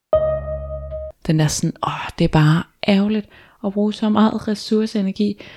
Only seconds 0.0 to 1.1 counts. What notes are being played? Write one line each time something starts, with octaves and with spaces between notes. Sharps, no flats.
C#2 D#5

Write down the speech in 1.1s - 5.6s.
Den der sådan, åh, det er bare ærgerligt at bruge så meget ressource og energi,